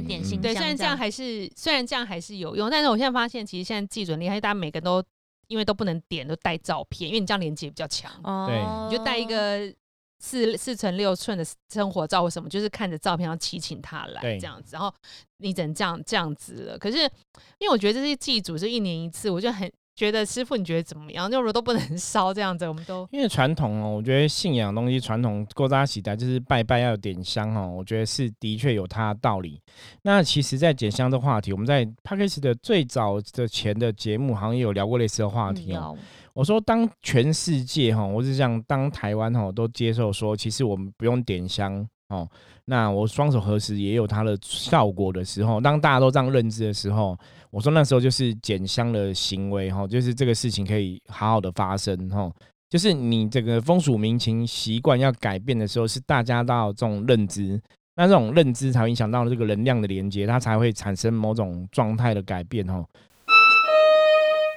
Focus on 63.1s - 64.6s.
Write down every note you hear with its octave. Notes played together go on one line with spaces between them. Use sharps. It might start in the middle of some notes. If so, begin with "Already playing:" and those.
E6
D#5